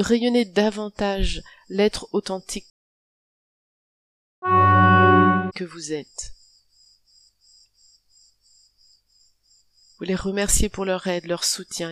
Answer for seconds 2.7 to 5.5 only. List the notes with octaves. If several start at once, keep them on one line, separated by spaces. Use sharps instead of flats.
G2 F#3 F#4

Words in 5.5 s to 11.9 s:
que vous êtes. Vous les remerciez pour leur aide, leur soutien,